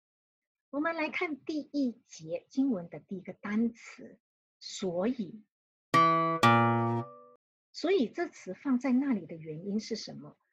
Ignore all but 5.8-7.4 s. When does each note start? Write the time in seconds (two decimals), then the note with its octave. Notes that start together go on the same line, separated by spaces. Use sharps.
5.94 E3
6.43 A#2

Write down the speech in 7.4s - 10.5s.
所以这词放在那里的原因是什么？